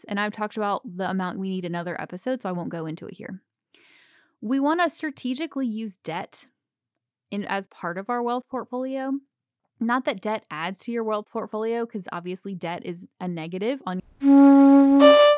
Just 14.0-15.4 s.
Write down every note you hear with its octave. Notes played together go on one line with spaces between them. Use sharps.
C#4
D5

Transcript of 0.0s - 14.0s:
And I've talked about the amount we need another episode, so I won't go into it here. We want to strategically use debt in as part of our wealth portfolio. Not that debt adds to your wealth portfolio, because obviously debt is a negative on